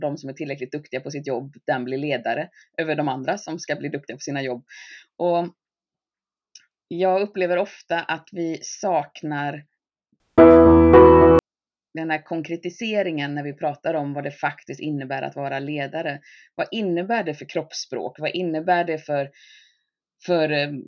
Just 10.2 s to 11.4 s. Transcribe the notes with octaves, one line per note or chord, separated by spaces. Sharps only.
E2 B3 E4
E2
E3 F#4 B4
E3